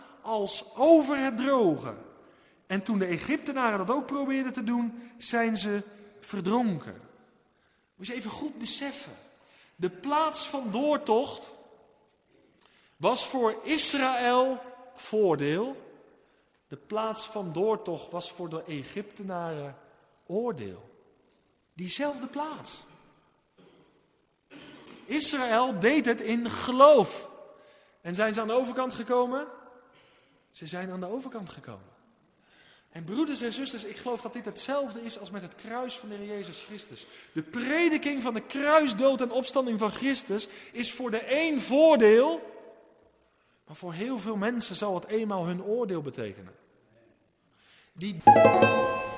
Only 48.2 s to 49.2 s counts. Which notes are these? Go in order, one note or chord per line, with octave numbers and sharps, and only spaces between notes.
G#5
E5
C5
F#4
C5